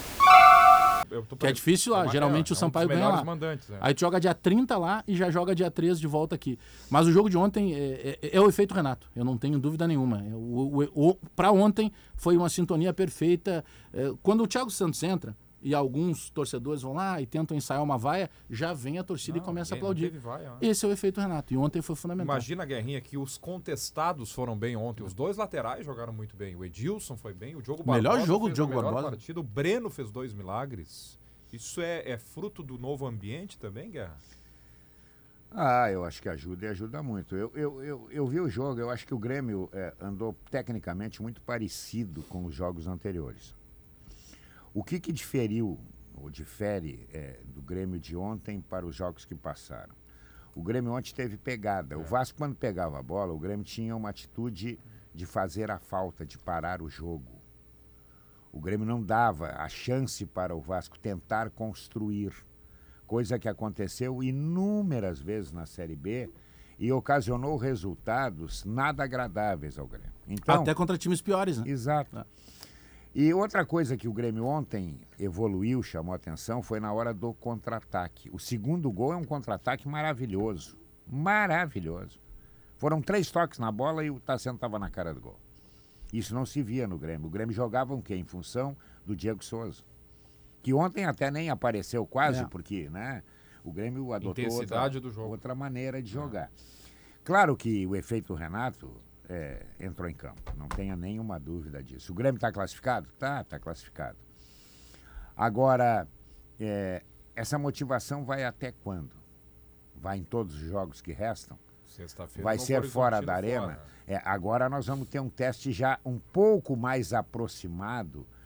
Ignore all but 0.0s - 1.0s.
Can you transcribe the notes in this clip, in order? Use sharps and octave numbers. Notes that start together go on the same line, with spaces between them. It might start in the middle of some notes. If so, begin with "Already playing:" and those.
F5 F#5 C#6 D6 E6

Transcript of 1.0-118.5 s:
que é difícil lá, é geralmente é, o Sampaio é um ganha lá. Mandantes, é. Aí tu joga dia 30 lá e já joga dia 13 de volta aqui. Mas o jogo de ontem é, é, é o efeito Renato, eu não tenho dúvida nenhuma. É, o, o, o Para ontem foi uma sintonia perfeita. quando o Thiago Santos entra, e alguns torcedores vão lá e tentam ensaiar uma vaia, já vem a torcida não, e começa a aplaudir. Vaia, né? Esse é o efeito Renato. E ontem foi fundamental. Imagina, Guerrinha, que os contestados foram bem ontem. Os dois laterais jogaram muito bem. O Edilson foi bem, o Diogo Barbosa. Melhor jogo do Diogo Barbosa. Partida. O Breno fez dois milagres. Isso é, é fruto do novo ambiente também, Guerra? Ah, eu acho que ajuda e ajuda muito. Eu, eu, eu, eu vi o jogo, eu acho que o Grêmio é, andou tecnicamente muito parecido com os jogos anteriores. O que, que diferiu, ou difere, é, do Grêmio de ontem para os jogos que passaram? O Grêmio ontem teve pegada. É. O Vasco, quando pegava a bola, o Grêmio tinha uma atitude de fazer a falta, de parar o jogo. O Grêmio não dava a chance para o Vasco tentar construir, coisa que aconteceu inúmeras vezes na Série B e ocasionou resultados nada agradáveis ao Grêmio. Então, Até contra times piores, né? Exato. Ah. E outra coisa que o Grêmio ontem evoluiu, chamou atenção, foi na hora do contra-ataque. O segundo gol é um contra-ataque maravilhoso. Maravilhoso. Foram três toques na bola e o Tassiano estava na cara do gol. Isso não se via no Grêmio. O Grêmio jogava o quê? Em função do Diego Souza. Que ontem até nem apareceu quase, É. porque né, o Grêmio adotou outra, outra maneira de jogar. Claro que o efeito Renato é, entrou em campo, não tenha nenhuma dúvida disso. O Grêmio está classificado? Tá, está classificado. Agora, é, essa motivação vai até quando? Vai em todos os jogos que restam? Sexta-feira. Vai ser fora da arena? fora. É, agora nós vamos ter um teste já um pouco mais aproximado